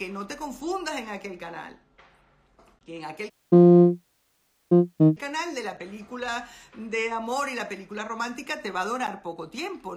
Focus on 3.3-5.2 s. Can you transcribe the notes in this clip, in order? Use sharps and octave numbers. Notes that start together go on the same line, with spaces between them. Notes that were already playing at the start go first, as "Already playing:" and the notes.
F3
F3
D#3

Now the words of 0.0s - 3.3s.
que no te confundas en aquel canal que en aquel